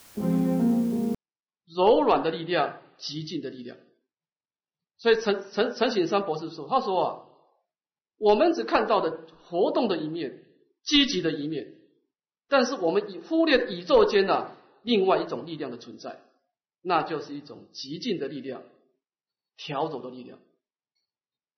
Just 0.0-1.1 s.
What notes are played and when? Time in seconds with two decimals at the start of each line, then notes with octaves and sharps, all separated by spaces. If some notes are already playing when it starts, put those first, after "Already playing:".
0.17 F3 G#3 C4
0.59 A#3
0.92 G#3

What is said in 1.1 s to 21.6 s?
柔软的力量、极静的力量。所以陈陈陈景山博士说：“他说啊，我们只看到的活动的一面，积极的一面，但是我们已忽略宇宙间的另外一种力量的存在，那就是一种极静的力量，调走的力量。”